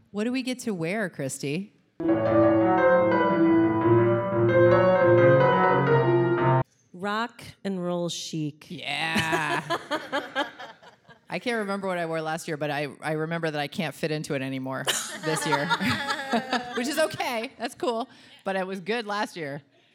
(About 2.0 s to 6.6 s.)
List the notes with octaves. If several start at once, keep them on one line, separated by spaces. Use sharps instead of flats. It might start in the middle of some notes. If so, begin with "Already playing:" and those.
Already playing: E3
A2 C#5
A2 D5
A2 C#5
F#3
F#3 C5
A2
G3 B4
E3
A2
A2
A#2
G3
G3
A#2
A#2 C5
F#3
C#5
F#3
C5
A#2
C#3 C5
F#3 B4
F#3
B4
C#3
C3 A#4
F3
F3
C3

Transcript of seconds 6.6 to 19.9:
Rock and roll chic. Yeah. I can't remember what I wore last year, but I, I remember that I can't fit into it anymore this year, which is okay. That's cool. But it was good last year.